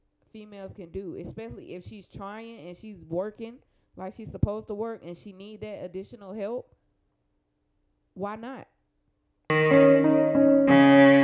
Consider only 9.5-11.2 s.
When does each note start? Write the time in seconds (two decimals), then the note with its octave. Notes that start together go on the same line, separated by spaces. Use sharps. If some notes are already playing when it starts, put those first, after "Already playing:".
Already playing: D#3
9.71 C#4
10.04 D#4
10.35 C#4
10.67 C#3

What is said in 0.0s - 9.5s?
females can do, especially if she's trying and she's working. like she's supposed to work and she need that additional help, why not?